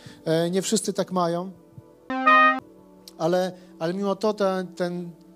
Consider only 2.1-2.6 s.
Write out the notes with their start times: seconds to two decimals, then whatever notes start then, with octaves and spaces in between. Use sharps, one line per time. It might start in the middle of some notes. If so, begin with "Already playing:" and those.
Already playing: C4
2.26 C4 D#5